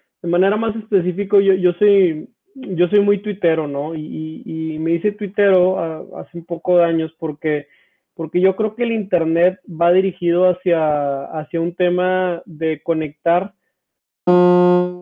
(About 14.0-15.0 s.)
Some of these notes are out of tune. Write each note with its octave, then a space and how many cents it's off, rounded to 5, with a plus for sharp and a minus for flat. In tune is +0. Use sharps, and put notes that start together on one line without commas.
F3 +35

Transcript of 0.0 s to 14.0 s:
De manera más específica, yo, yo soy yo soy muy tuitero, ¿no? Y, y, me hice tuitero ah, hace un poco de años porque, porque yo creo que el Internet va dirigido hacia, hacia un tema de conectar